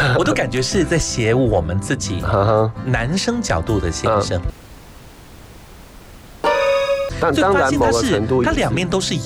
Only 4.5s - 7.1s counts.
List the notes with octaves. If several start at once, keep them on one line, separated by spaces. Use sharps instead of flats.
A#4 B4 C#5 D5 D#6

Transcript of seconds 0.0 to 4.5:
我都感觉是在写我们自己男生角度的心声。